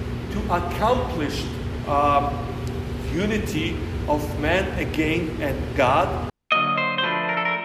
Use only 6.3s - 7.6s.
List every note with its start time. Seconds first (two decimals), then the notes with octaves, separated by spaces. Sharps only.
6.52 D3 F#3 A#3 D#5
6.78 C5
6.98 C5
7.03 F3 A3 D4 B4
7.29 A#4
7.37 A4
7.45 A#4